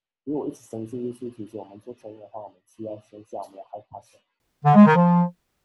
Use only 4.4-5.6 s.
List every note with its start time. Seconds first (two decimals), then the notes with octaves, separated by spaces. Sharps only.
4.64 D3
4.75 G#3
4.85 D#3
4.96 F3